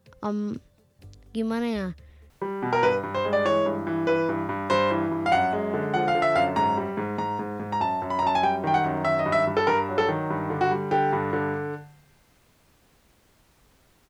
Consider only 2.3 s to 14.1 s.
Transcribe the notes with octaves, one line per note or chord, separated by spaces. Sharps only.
G3
B2
A#4
G2 B4
G2
C5
G#3
D5
E3 C#5
G2
E3
E3 B4
G2
G2
G2 C5
E3
G2
F5
F#2 F#5
G#3
D3
F3 F#5
F5
D3
E5
F#2 F5
G#2 A#5
G3
G#2
G#2 A#5
G#2
G#2
A#5
F#2 A5
F#2
B5
A#5
F#2 A5
G#5
G3 G5
D#3 G5
F#5
F#2
D#3 E5
D#5
G2
E5
G2
A4
G2 A#4
F#3
A4
D#3
G2
D3
F#4
G3
D3 G4
G2
D3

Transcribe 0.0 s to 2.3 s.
em, gimana ya